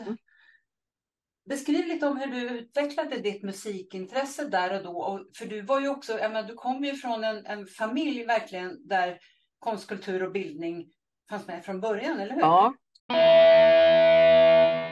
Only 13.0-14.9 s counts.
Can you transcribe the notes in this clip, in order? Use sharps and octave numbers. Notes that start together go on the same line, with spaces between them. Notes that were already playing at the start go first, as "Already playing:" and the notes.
B3 E4